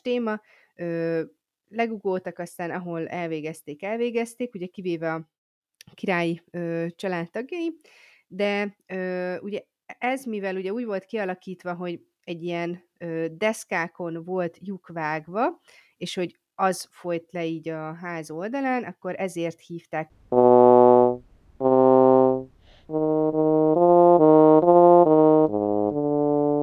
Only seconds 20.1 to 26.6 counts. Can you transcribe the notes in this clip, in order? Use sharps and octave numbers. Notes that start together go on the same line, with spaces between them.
B2
C3
D#3
D#3
F3
D#3
F3
D#3
G#2
D3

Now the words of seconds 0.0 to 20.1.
téma, ö, legugoltak, aztán ahol elvégezték, elvégezték, ugye kivéve a királyi ö, családtagjai, de ö, ugye ez, mivel ugye úgy volt kialakítva, hogy egy ilyen ö, deszkákon volt lyuk vágva, és hogy az folyt le így a ház oldalán, akkor ezért hívták,